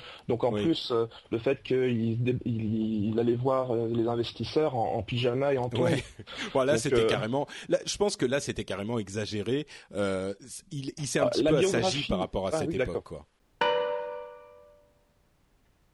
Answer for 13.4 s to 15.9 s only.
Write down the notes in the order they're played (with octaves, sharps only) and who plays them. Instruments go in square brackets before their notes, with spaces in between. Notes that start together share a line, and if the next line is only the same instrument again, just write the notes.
[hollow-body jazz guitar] B4 D5 A#5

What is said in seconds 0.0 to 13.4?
Donc en plus, euh, le fait qu'il il, allait voir euh, les investisseurs en, pyjama et en toile. voilà, c'était euh, carrément. Là, je pense que là, c'était carrément exagéré. il, il s'est un ah, petit peu assagi par rapport à ah cette époque, quoi.